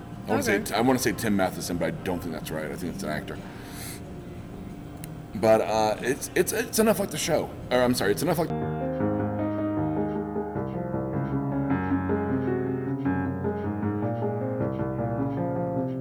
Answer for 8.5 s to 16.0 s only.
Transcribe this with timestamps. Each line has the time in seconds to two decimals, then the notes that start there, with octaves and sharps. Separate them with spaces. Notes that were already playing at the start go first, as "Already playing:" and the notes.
Already playing: D#2 A#3
8.62 D#2
8.81 C4
9.00 G#2
9.20 G#2
9.39 D#4
9.58 D#4
9.77 D#2
9.97 G#3
10.16 G#3
10.36 G#3
10.55 C2
10.74 F3
10.93 C2
11.13 C#2
11.32 C#3
11.52 C#4
11.70 F#2
11.90 F#2
12.09 G#3
12.29 C3
12.47 F#4
12.67 C3
12.87 C#3
13.05 F#2
13.26 F#2
13.44 G#3
13.64 G#2
13.82 G#2
14.02 A#2
14.22 G#3
14.41 C4
14.60 C2
14.79 C2
14.98 A#2
15.18 C#3
15.37 F3
15.56 F3
15.76 C3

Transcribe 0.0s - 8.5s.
I want to Okay. say I want to say Tim Matheson, but I don't think that's right. I think it's an actor. But uh, it's it's it's enough like the show, or I'm sorry, it's enough like